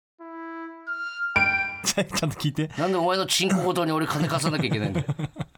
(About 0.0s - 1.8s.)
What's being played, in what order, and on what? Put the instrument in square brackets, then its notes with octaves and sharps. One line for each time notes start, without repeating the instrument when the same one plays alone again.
[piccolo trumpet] E4
F6
[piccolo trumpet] G5 [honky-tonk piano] D7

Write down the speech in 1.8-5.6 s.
ち ゃちゃんと聞いて。なんでお前のチンコごとに俺金貸さなきゃいけないんだよ。